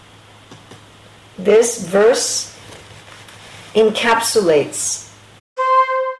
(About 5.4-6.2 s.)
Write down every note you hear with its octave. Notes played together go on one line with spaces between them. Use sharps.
C5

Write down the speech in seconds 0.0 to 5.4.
This verse encapsulates